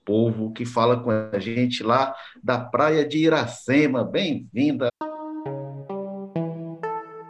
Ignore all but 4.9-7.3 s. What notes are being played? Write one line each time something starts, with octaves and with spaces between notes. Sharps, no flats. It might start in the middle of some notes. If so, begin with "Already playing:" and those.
D#4
C#3
G3
E3
A4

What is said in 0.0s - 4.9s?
Povo, que fala com a gente lá da praia de Iracema. Bem-vinda,